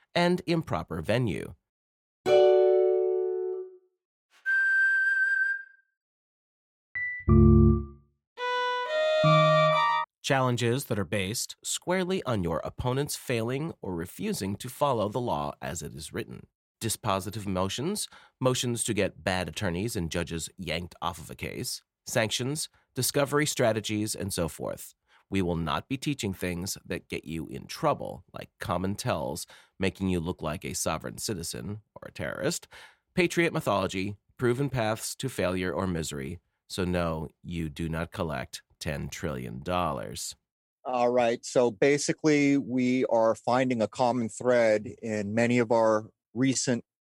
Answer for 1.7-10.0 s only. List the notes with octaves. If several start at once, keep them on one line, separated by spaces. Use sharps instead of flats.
F#4 A4 D5
G6
B6
C#2 G2 C#3 A3 F4 D6
B4
D#5 F5
D#3 D6
A#5 B5 D#6